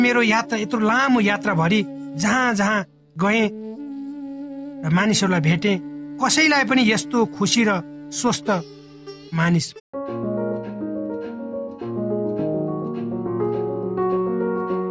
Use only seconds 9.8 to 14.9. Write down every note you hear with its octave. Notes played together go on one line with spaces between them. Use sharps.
C#4
A#2
G#3
A#4
A#4
G#3
D#4
C#5
A#4
A#3
C#4
C#5
C#4
A#2
G#3
G#4
D#4
D#3
F#3
F#4
A#3
A#2
F#3
A#2
G#4
F#3
C#4
F#3
F#4
F#3
A#3
A#4
F#4
F#3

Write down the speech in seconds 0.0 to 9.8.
मेरो यात्रा यत्रो लामो यात्राभरि जहाँ जहाँ गएँ र मानिसहरूलाई भेटेँ कसैलाई पनि यस्तो खुसी र स्वस्थ मानिस